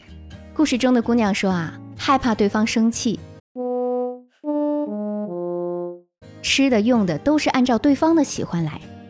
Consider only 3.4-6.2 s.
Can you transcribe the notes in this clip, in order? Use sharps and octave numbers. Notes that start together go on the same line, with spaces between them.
B3
D4
G#3
F3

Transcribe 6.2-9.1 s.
吃的用的都是按照对方的喜欢来，